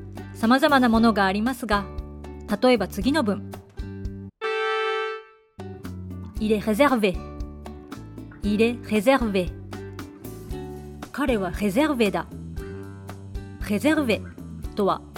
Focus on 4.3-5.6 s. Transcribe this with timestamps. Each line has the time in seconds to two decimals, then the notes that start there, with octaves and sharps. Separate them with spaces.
4.42 G4 A4